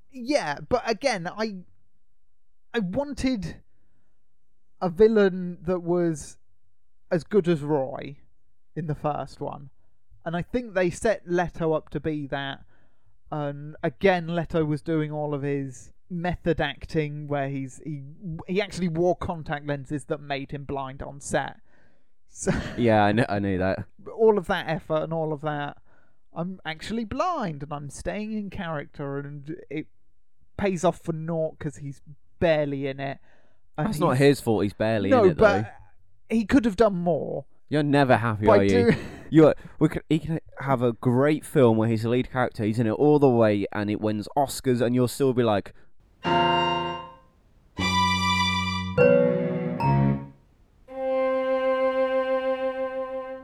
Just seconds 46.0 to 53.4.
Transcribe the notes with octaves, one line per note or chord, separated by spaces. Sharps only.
E2 C#3 F3 C5 A#5
F#2 B5 D6
B2 D#3 E3 F#3 B4 C#5
C#2 C#3 A#5
C4 C5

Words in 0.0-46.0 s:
Yeah, but again, I I wanted a villain that was as good as Roy in the first one, and I think they set Leto up to be that. And again, Leto was doing all of his method acting, where he's he he actually wore contact lenses that made him blind on set. So Yeah, I knew, I knew that. all of that effort and all of that, I'm actually blind and I'm staying in character, and it pays off for naught because he's barely in it. and That's not he's- his fault. He's barely No, in it, though. but he could have done more. You're never happy, By are you? do- You are, we could, he can have a great film where he's the lead character, he's in it all the way, and it wins Oscars, and you'll still be like,